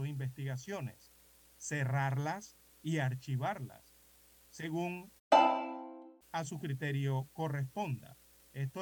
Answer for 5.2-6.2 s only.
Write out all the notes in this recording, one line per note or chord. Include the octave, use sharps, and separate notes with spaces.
C4 E4 F5 A5 B5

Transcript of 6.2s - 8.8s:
a su criterio corresponda. Esto